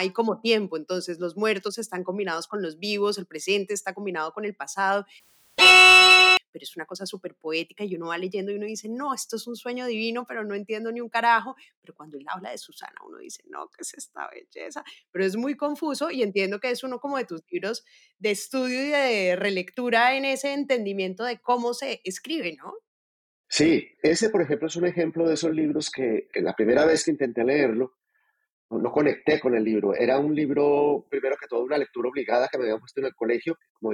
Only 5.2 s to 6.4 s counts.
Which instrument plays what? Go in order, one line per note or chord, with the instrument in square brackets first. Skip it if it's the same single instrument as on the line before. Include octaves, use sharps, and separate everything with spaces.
[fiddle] F#4 E6